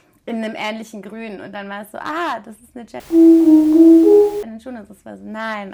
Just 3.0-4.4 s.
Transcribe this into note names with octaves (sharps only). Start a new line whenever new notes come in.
E4
D#4
E4
G#4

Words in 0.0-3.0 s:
In einem ähnlichen Grün. Und dann war es so, ah, das ist eine